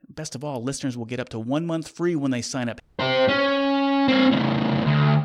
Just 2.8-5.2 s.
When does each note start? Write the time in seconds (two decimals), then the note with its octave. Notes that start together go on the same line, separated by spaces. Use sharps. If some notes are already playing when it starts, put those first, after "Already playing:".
2.99 G4 C5
3.28 C#4
4.08 C4 C#5
4.31 A2 C#3
4.86 D2